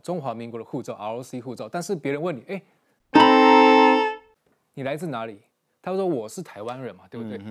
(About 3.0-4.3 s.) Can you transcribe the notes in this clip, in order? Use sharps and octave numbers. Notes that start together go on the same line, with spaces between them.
C4 D#4 A4 A#5 B5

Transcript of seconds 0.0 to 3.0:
中华民国的护照，ROC 护照。但是别人问你，哎，